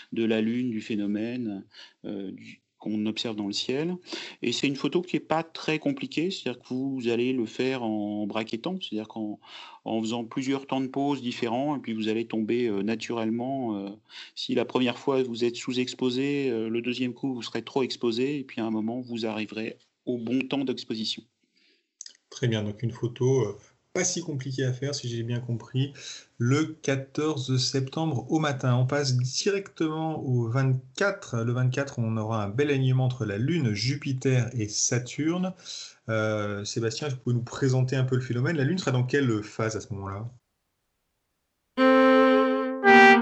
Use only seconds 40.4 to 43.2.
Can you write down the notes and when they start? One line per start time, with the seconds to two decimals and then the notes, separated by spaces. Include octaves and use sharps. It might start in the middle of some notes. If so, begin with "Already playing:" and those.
41.78 C4 A4
42.85 A#3 B3 G4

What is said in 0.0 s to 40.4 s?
de la lune, du phénomène, du, qu'on observe dans le ciel. Et c'est une photo qui n'est pas très compliquée, c'est-à-dire que vous allez le faire en braquettant, c'est-à-dire qu'en en faisant plusieurs temps de pause différents, et puis vous allez tomber euh, naturellement. Euh, si la première fois vous êtes sous-exposé, euh, le deuxième coup vous serez trop exposé, et puis à un moment vous arriverez au bon temps d'exposition. Très bien, donc une photo pas si compliquée à faire si j'ai bien compris le 14 septembre au matin. On passe directement au 24. Le 24, on aura un bel alignement entre la Lune, Jupiter et Saturne. Euh, Sébastien, vous pouvez nous présenter un peu le phénomène? La Lune sera dans quelle phase à ce moment-là?